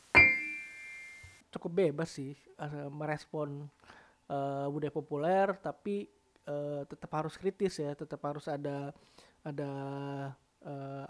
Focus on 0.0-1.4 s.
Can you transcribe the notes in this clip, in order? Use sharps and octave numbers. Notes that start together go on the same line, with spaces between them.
C7 D7